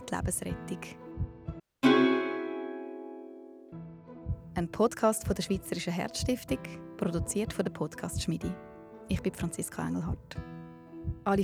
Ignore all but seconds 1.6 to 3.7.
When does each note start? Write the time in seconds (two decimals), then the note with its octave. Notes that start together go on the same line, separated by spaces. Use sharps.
1.83 C4 C#4 E4 F#4 G#4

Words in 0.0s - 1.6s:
die Lebensrettung.